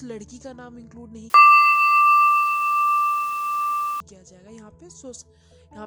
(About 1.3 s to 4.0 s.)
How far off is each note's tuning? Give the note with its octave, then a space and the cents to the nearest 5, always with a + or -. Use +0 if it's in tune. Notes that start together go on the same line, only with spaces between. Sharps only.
D6 +5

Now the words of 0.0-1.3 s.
लड़की का नाम इंक्लूड नहीं